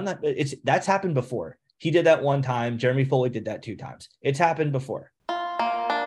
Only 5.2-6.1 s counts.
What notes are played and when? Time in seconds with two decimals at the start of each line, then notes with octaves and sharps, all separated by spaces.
5.29 F4
5.59 A#3
5.90 D4